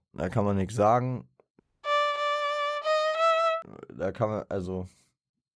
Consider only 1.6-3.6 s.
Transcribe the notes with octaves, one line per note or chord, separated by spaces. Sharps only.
D5
D5
D#5
E5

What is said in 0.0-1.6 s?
Da kann man nichts sagen.